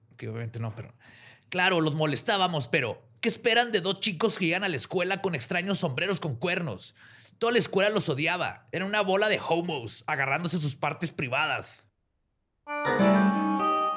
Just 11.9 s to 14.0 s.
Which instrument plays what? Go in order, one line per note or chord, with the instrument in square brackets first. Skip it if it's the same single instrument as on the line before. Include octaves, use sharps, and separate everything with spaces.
[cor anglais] D4
[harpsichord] G#2 B3 A#4
[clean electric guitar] G3 A3 [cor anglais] C#4 [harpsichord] D4 E4 D5
[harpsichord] G5
[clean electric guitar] D#4
[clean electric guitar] G4 [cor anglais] D#5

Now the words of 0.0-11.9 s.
que obviamente no, pero claro, los molestábamos, pero ¿qué esperan de dos chicos que llegan a la escuela con extraños sombreros con cuernos? Toda la escuela los odiaba. Era una bola de homos agarrándose sus partes privadas.